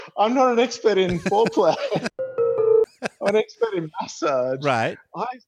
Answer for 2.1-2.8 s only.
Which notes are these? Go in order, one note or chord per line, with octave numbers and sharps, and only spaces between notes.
C5
A#4
A4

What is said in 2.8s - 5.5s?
I'm an expert in massage. Right. I,